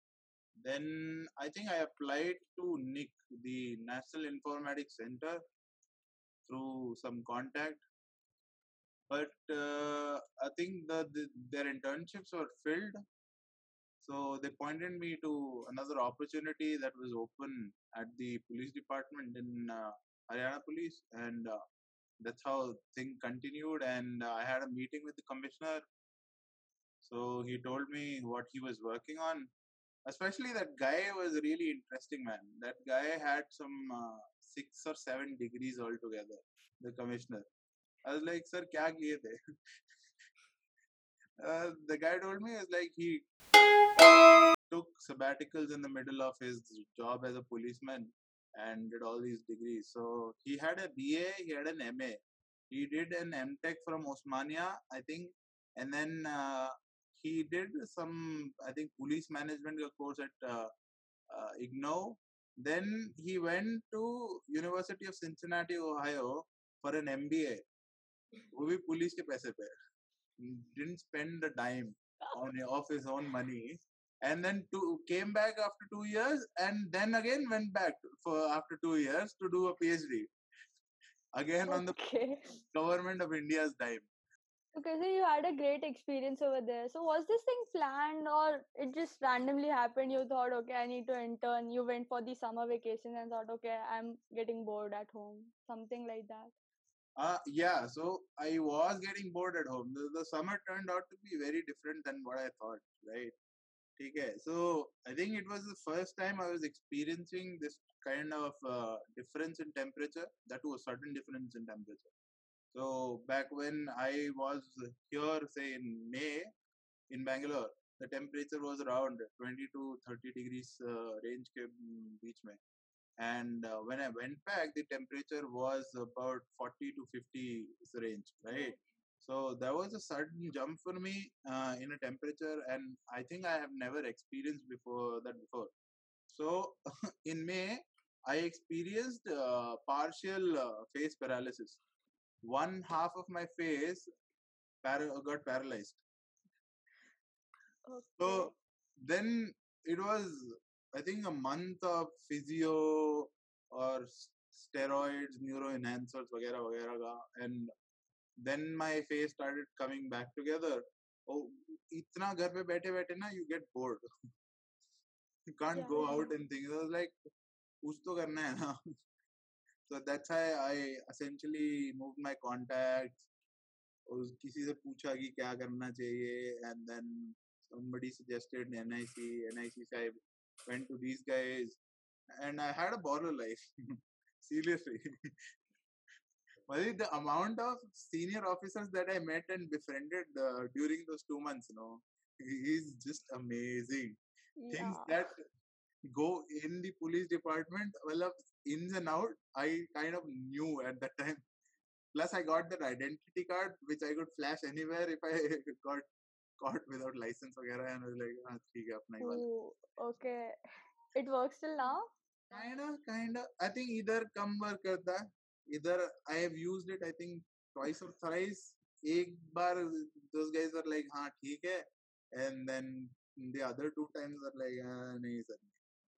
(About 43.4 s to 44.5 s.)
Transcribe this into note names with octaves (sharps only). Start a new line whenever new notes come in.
G#4
E4 E5 C6 D#6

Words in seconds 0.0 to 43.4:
Then I think I applied to NIC, the National Informatics Center, through some contact. But uh, I think the, the their internships were filled, so they pointed me to another opportunity that was open at the police department in uh, Haryana Police, and uh, that's how thing continued. And uh, I had a meeting with the commissioner so he told me what he was working on. Especially that guy was really interesting, man. That guy had some uh, six or seven degrees altogether. The commissioner. I was like, sir, kya the? uh, the guy told me is like he